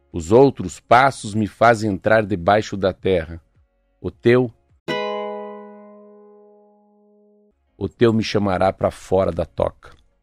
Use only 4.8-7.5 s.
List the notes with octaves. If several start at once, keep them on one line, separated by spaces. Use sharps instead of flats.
G#3 B4 B5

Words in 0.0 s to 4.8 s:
Os outros passos me fazem entrar debaixo da terra. O teu,